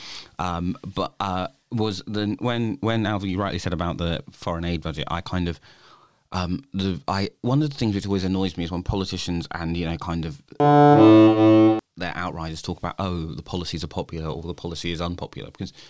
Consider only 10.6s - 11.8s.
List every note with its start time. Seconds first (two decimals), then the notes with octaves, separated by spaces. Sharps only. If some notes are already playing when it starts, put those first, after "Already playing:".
Already playing: D3
10.91 A2
11.30 A2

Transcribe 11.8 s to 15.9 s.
their outriders talk about oh the policies are popular or the policy is unpopular because